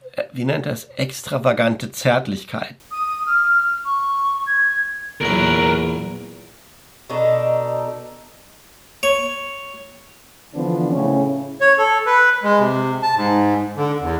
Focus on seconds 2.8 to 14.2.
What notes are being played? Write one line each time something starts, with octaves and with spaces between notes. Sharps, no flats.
D#6
F6
C#6
G#6
A#1 E2 F#3 D4 A#4 B4
B2 D4 D#4 A4
C#5
D3 E3 F3 B3 D4
A2 C#3 C#4
C#5
A4
B4
G#3
C3
A5
G#2
D3
E2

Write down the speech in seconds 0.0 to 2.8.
wie nennt das, extravagante Zärtlichkeit.